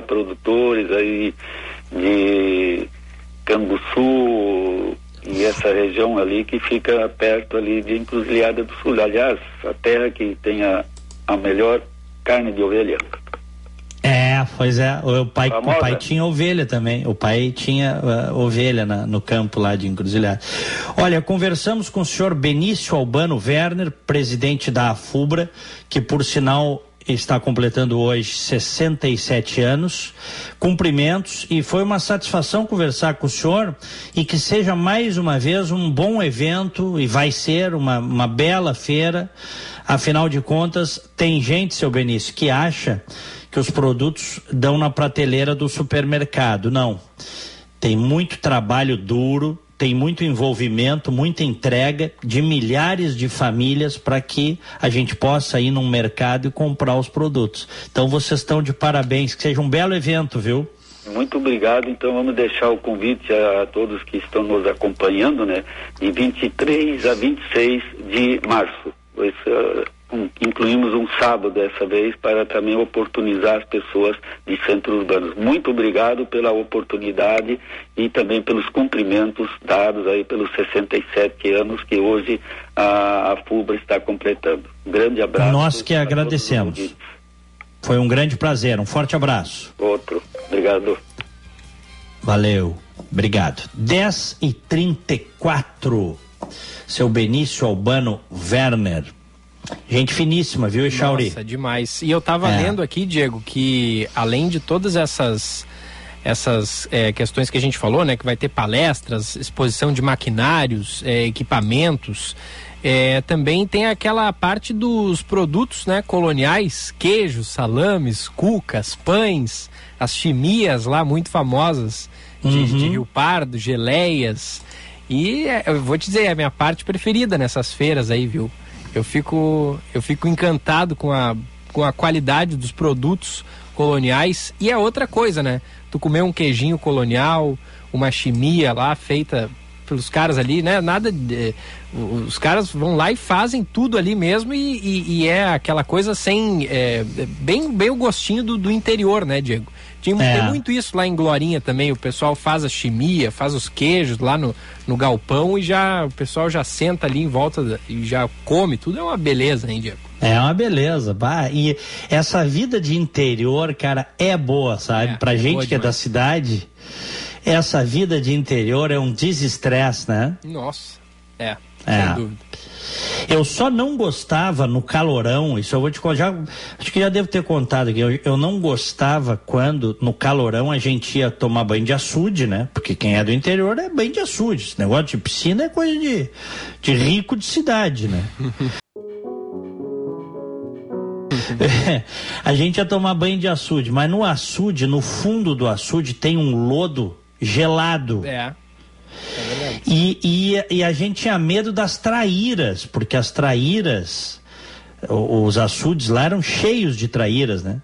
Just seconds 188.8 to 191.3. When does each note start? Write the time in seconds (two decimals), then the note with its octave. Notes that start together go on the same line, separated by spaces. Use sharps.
188.96 G#3
189.24 B3 F#4
189.52 F#2
189.79 C#3 G#3
190.07 E3
190.34 G#3 C#4
190.63 B2
190.90 F#3 B3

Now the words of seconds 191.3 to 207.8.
é, a gente ia tomar banho de açude, mas no açude, no fundo do açude tem um lodo gelado. É. É e, e, e a gente tinha medo das traíras, porque as traíras, os açudes lá eram cheios de traíras, né?